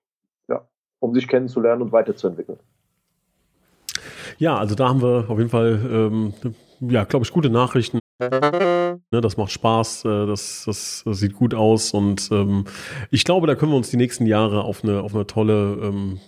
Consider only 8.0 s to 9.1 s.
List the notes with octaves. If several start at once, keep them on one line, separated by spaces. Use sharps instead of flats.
B2
C3
D3
F3
G3
F3